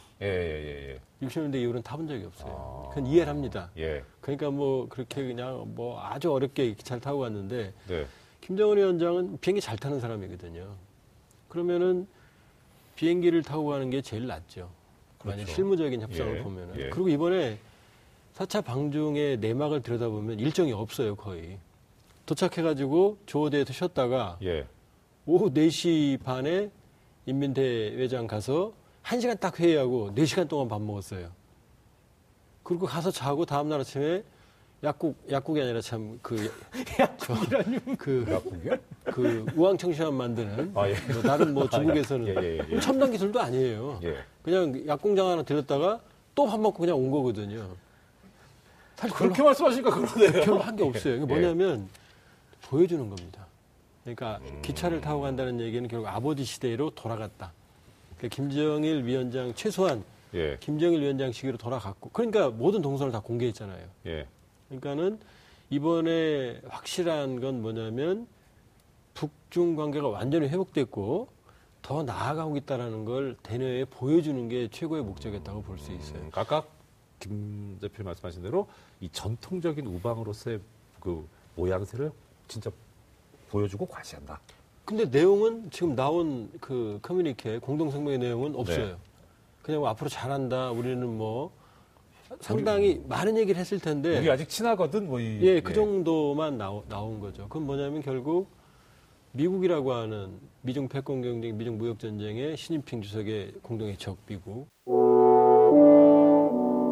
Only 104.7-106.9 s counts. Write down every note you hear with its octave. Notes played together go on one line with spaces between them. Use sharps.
B2 B3 F#4 A4
A2 E3 D4 A4
F#2 D3 B3 D4